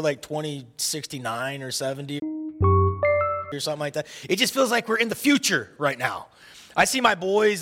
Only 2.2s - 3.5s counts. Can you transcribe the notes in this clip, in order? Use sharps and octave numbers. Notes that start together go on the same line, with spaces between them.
D#4
F#2 G4 C#6
D5 C7
E6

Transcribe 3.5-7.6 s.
or something like that. It just feels like we're in the future right now. I see my boys